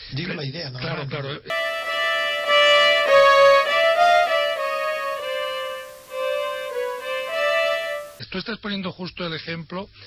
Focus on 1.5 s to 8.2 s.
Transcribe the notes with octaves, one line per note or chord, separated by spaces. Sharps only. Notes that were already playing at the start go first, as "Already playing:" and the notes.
Already playing: D5 E5
D5 E5
D5 E5
C#5 D#5
D5 E5
D#5 F5
D5 E5
C#5 D#5
C5 D5
C5 D5
B4 C#5
C5 D5
D5 E5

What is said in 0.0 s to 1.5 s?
Digo la idea, ¿no? Claro, claro.